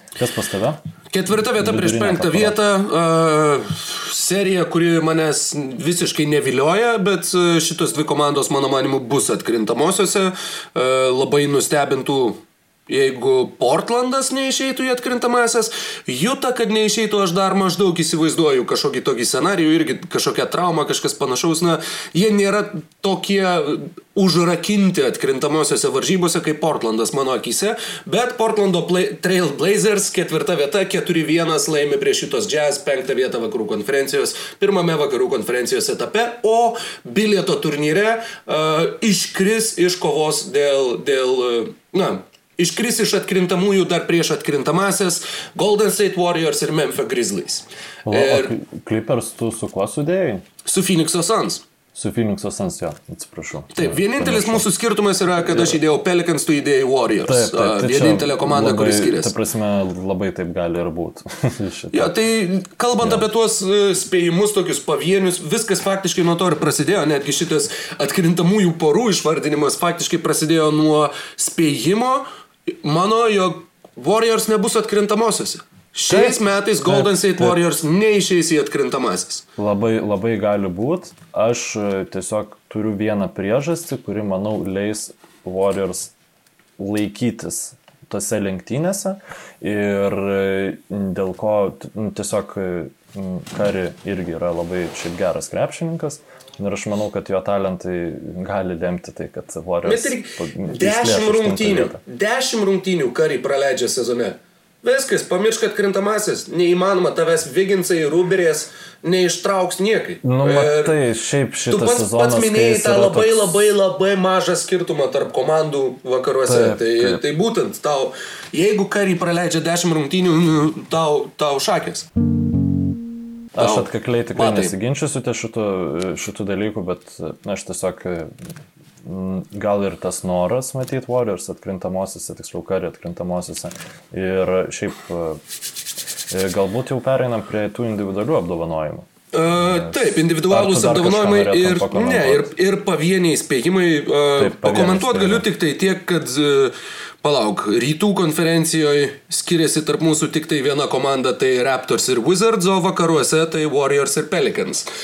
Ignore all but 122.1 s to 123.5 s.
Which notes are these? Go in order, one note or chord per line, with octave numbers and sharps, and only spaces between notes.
F#2 D3 A#3
F#2 C#3